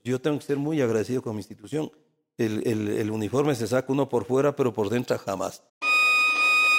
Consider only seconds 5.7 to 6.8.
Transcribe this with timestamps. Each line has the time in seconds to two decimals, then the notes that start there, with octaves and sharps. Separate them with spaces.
5.84 D#6
6.39 D#6